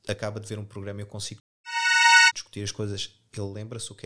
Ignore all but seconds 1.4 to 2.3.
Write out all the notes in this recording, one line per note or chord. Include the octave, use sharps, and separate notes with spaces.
A#5 F#6 A#6 C#7 E7